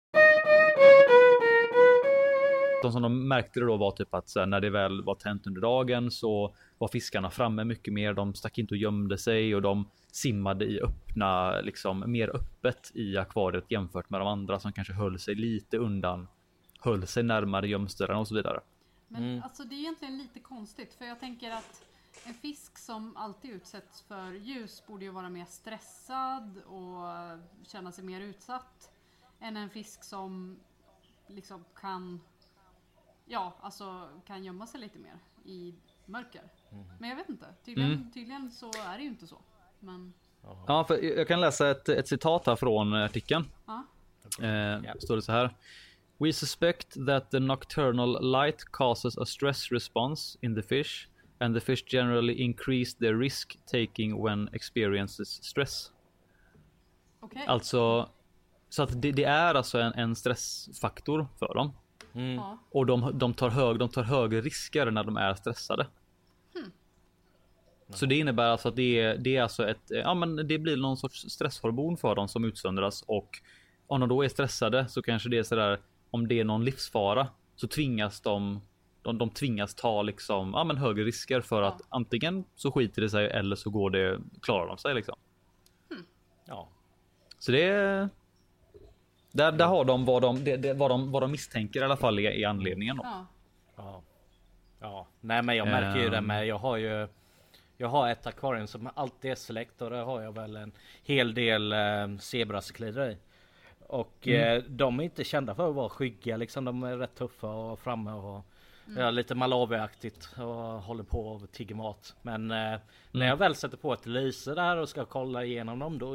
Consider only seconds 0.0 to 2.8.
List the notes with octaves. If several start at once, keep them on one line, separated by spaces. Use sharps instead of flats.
D#5
D#5
C#5
B4
A#4
B4
C#5